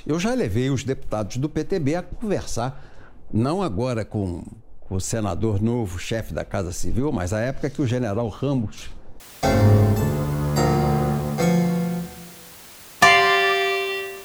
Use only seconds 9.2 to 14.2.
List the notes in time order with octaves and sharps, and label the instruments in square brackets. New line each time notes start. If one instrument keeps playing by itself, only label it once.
[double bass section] F#1 G#2 [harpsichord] C#3 A3 C4
[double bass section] D2 [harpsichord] A5
[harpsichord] A#1 A#2 A#5
B2 F3 C#6
[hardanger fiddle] G4 [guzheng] D5 [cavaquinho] F5 C6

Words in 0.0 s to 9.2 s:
Eu já levei os deputados do PTB a conversar, não agora com, o senador novo, chefe da Casa Civil, mas a época que o general Ramos